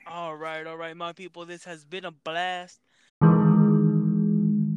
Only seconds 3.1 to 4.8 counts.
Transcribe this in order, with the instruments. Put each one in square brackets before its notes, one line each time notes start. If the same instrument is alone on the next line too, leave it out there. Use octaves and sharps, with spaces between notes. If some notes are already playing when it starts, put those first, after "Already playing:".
[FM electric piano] D#3 E3 G#3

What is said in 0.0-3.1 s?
All right, all right, my people. This has been a blast.